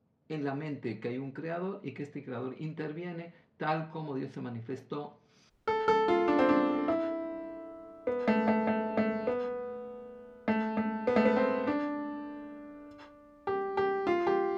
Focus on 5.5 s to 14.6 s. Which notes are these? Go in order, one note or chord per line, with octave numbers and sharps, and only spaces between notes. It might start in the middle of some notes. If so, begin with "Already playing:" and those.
A4
A4
F4
D4
C4
D4
E4
B3
A3
A3
A3
A3
B3
A3
A3
B3
A3
B3
C4
D4
G4
G4
F4
G4